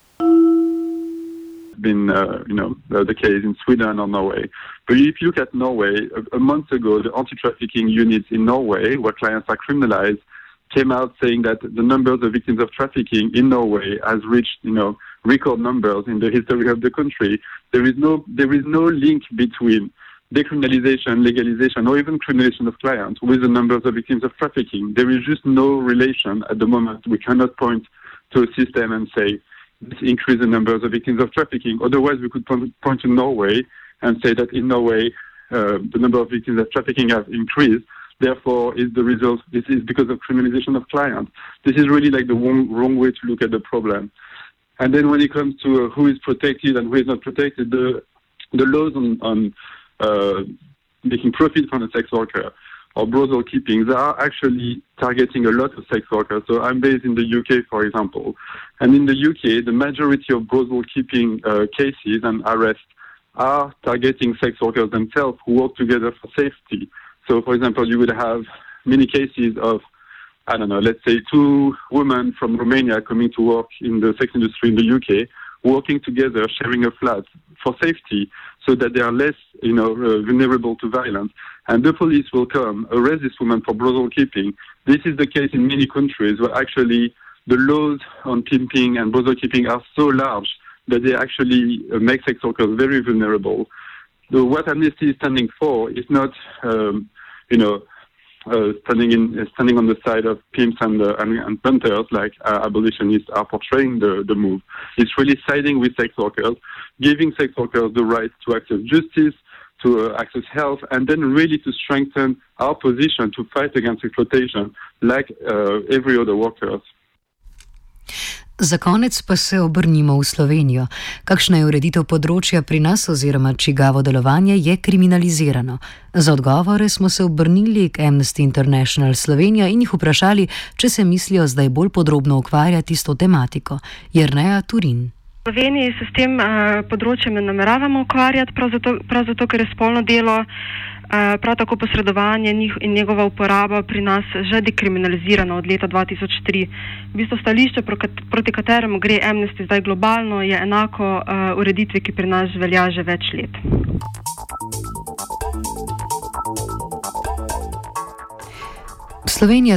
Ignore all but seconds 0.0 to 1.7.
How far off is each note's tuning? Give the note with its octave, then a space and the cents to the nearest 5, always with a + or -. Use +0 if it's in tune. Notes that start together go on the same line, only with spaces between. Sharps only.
E4 +5 F5 +0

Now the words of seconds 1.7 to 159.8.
been, uh, you know, the, the, case in Sweden or Norway. But if you look at Norway, a, a month ago, the anti-trafficking units in Norway, where clients are criminalized, came out saying that the numbers of victims of trafficking in Norway has reached, you know, record numbers in the history of the country. There is no there is no link between decriminalization, legalization, or even criminalization of clients with the numbers of victims of trafficking. There is just no relation at the moment. We cannot point to a system and say increase the numbers of victims of trafficking. Otherwise, we could point to Norway and say that in Norway uh, the number of victims of trafficking has increased. Therefore, is the result. This is because of criminalization of clients. This is really like the wrong, wrong way to look at the problem. And then when it comes to uh, who is protected and who is not protected, the the laws on, on uh, making profit from a sex worker or brothel keeping, they are actually targeting a lot of sex workers. So I'm based in the UK, for example, and in the UK, the majority of brothel keeping uh, cases and arrests are targeting sex workers themselves who work together for safety. So, for example, you would have many cases of, I don't know, let's say two women from Romania coming to work in the sex industry in the UK, working together, sharing a flat for safety, so that they are less, you know, uh, vulnerable to violence. And the police will come, arrest this woman for brothel keeping. This is the case in many countries where actually the laws on pimping and brothel keeping are so large that they actually uh, make sex workers very vulnerable. So what Amnesty is standing for is not, um, you know, uh, standing in uh, standing on the side of pimps and uh, and, and punters like uh, abolitionists are portraying the, the move. It's really siding with sex workers, giving sex workers the right to access justice, to uh, access health, and then really to strengthen our position to fight against exploitation like uh, every other workers. Za konec pa se obrnimo v Slovenijo. Kakšna je ureditev področja pri nas oziroma čigavo delovanje je kriminalizirano? Za odgovore smo se obrnili k Amnesty International Slovenija in jih vprašali, če se mislijo zdaj bolj podrobno ukvarjati s to tematiko. Jerneja Turin. V Sloveniji se s tem uh, področjem ne nameravamo ukvarjati, prav zato, prav zato ker je spolno delo uh, prav tako posredovanje in njegova uporaba pri nas že dekriminalizirano od leta 2003. V bistvu stališče, proti kateremu gre Amnesty zdaj globalno, je enako uh, ureditvi, ki pri nas velja že več let. Slovenija